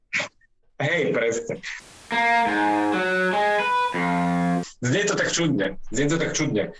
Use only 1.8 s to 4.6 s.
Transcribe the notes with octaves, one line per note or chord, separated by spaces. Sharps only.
A#3
G#2
F#3
G#3
B4
F2